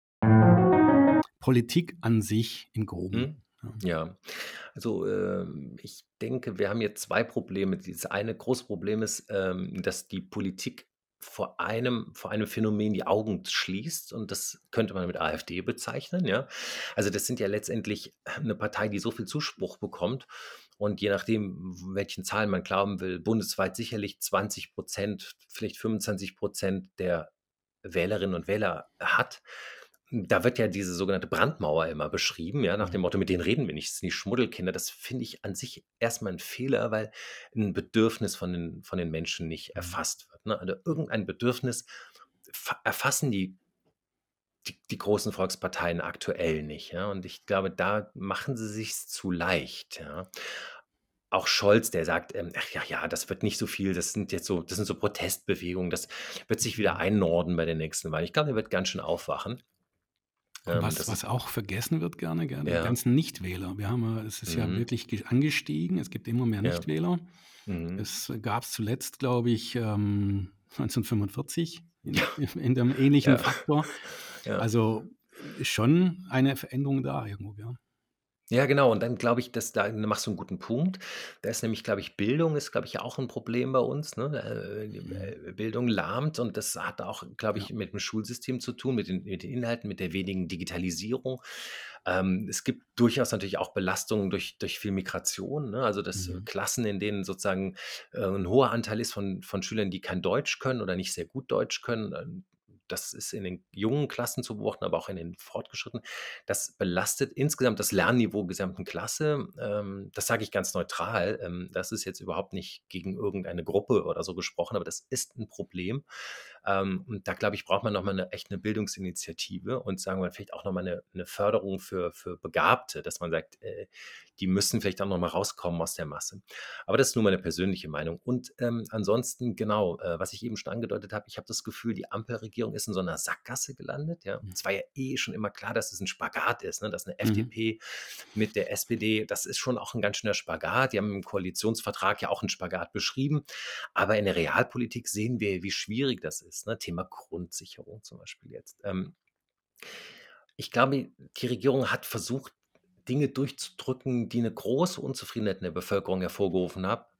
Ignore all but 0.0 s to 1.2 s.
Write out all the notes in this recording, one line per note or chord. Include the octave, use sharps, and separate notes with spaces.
A2
F3
F#4
D#4
C#4
D#4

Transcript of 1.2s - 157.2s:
Politik an sich im Groben. Hm? Ja, also ähm, ich denke, wir haben jetzt zwei Probleme. Dieses eine große Problem ist, ähm, dass die Politik vor einem, vor einem Phänomen die Augen schließt und das könnte man mit AfD bezeichnen, ja. Also das sind ja letztendlich eine Partei, die so viel Zuspruch bekommt und je nachdem, welchen Zahlen man glauben will, bundesweit sicherlich 20 Prozent, vielleicht 25 Prozent der Wählerinnen und Wähler hat. Da wird ja diese sogenannte Brandmauer immer beschrieben, ja, nach dem Motto, mit denen reden wir nicht, das sind die Schmuddelkinder. Das finde ich an sich erstmal ein Fehler, weil ein Bedürfnis von den, von den Menschen nicht erfasst wird. Ne? Also irgendein Bedürfnis fa- erfassen die, die, die großen Volksparteien aktuell nicht. Ja? Und ich glaube, da machen sie sich zu leicht. Ja? Auch Scholz, der sagt, ähm, ach ja, ja, das wird nicht so viel, das sind jetzt so, das sind so Protestbewegungen, das wird sich wieder einnorden bei den nächsten Wahlen. Ich glaube, er wird ganz schön aufwachen. Ähm, was, was auch vergessen wird gerne, gerne die Ja. ganzen Nichtwähler. Wir haben, ja- es ist ja Mhm. wirklich ge- angestiegen. Es gibt immer mehr Ja. Nichtwähler. Mhm. Es gab es zuletzt, glaube ich, ähm, 1945 in, in dem ähnlichen Ja. Faktor. Ja. Also schon eine Veränderung da irgendwo, ja. Ja, genau. Und dann glaube ich, dass da machst du einen guten Punkt. Da ist nämlich, glaube ich, Bildung ist, glaube ich, ja auch ein Problem bei uns. Ne? Äh, die, äh, Bildung lahmt und das hat auch, glaube ich, mit dem Schulsystem zu tun, mit den, mit den Inhalten, mit der wenigen Digitalisierung. Ähm, es gibt durchaus natürlich auch Belastungen durch, durch viel Migration. Ne? Also dass Mhm. Klassen, in denen sozusagen äh, ein hoher Anteil ist von, von Schülern, die kein Deutsch können oder nicht sehr gut Deutsch können. Das ist in den jungen Klassen zu beobachten, aber auch in den fortgeschrittenen. Das belastet insgesamt das Lernniveau gesamten Klasse. Ähm, das sage ich ganz neutral. Ähm, das ist jetzt überhaupt nicht gegen irgendeine Gruppe oder so gesprochen, aber das ist ein Problem. Ähm, und da glaube ich, braucht man nochmal eine echt eine Bildungsinitiative und sagen wir vielleicht auch nochmal eine, eine Förderung für, für Begabte, dass man sagt, äh, die müssen vielleicht auch nochmal rauskommen aus der Masse. Aber das ist nur meine persönliche Meinung. Und ähm, ansonsten, genau, äh, was ich eben schon angedeutet habe, ich habe das Gefühl, die Ampelregierung ist in so einer Sackgasse gelandet. Ja? Mhm. Es war ja eh schon immer klar, dass es ein Spagat ist, ne? dass eine Mhm. FDP mit der SPD, das ist schon auch ein ganz schöner Spagat. Die haben im Koalitionsvertrag ja auch einen Spagat beschrieben. Aber in der Realpolitik sehen wir, wie schwierig das ist. Ne? Thema Grundsicherung zum Beispiel jetzt. Ähm, ich glaube, die Regierung hat versucht, Dinge durchzudrücken, die eine große Unzufriedenheit in der Bevölkerung hervorgerufen haben.